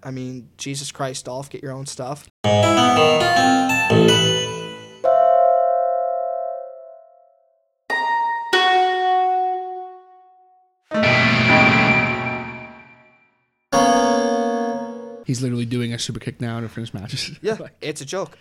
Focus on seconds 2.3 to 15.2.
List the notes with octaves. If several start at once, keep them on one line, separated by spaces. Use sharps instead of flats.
G#2
E4
B3
D#3
F4
C4
A5
A1
B4
C5 C#5 E5 F5
A#5
F#4
A3 D#4
D#2 B2 A3 D7
G#1 D#2 C#3
A#3 B3 C#4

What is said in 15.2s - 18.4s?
He's literally doing a super kick now to finish matches. Yeah, Like, it's a joke.